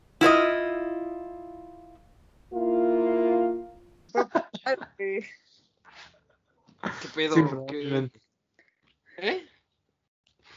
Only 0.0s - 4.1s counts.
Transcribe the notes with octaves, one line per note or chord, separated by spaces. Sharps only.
E4 F4 C5 D#5
A#3 E4 F4